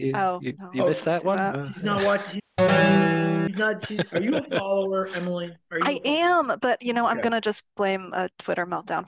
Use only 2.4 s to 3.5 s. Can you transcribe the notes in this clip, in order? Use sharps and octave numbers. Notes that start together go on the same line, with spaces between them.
F#3
E3 G3